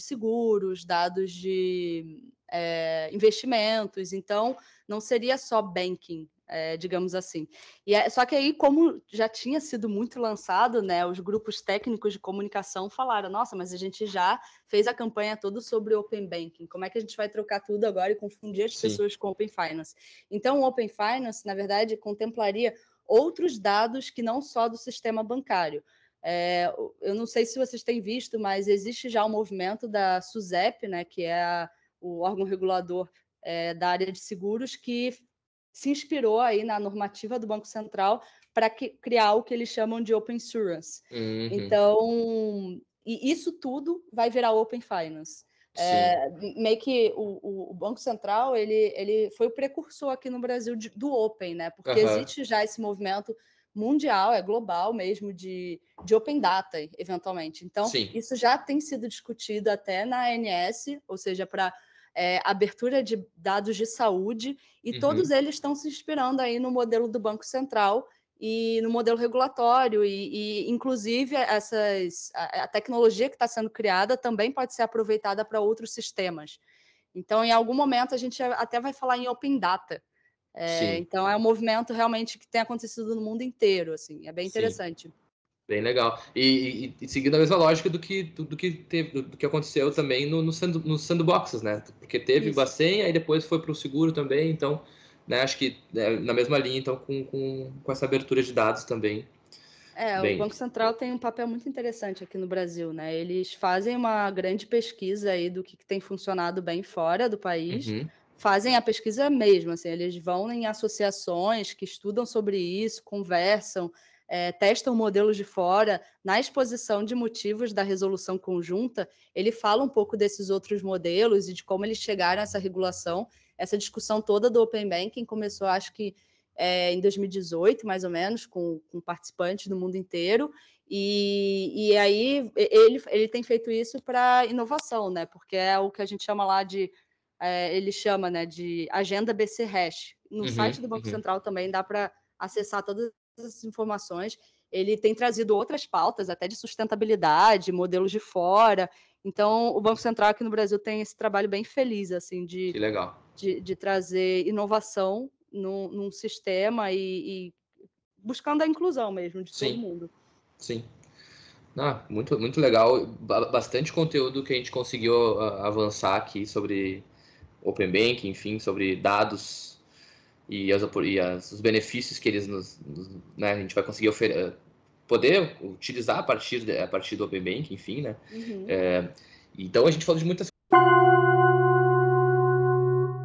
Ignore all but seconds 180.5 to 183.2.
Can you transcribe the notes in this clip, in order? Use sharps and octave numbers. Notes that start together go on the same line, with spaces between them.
C3 F4 F#4 F#5 C6 F#6